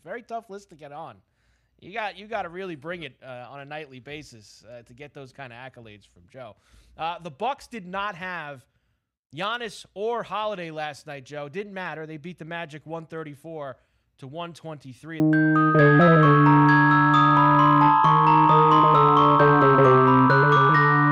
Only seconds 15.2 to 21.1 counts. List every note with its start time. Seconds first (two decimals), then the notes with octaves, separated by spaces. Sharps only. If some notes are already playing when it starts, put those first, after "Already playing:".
Already playing: D#3
15.33 G6
15.56 D#6
15.74 D#3
15.79 D3 G#6
15.99 F3 E6
16.07 E3
16.16 D#3
16.23 D3 C#6
16.46 A#5
16.69 G#6
16.91 E6
17.14 D#6
17.37 B5
17.59 C6
17.81 A5
18.04 D#3 C#6
18.27 A#5
18.49 D#3 D#6
18.71 C6
18.83 D#3
18.94 D3 E6
19.17 C#6
19.40 D3 G6
19.62 C#3 E6
19.78 C#3
19.85 C3 D6
20.08 B5
20.29 C#3 F#6
20.43 D3
20.52 C#3 D6
20.69 D#3
20.74 D3 A#6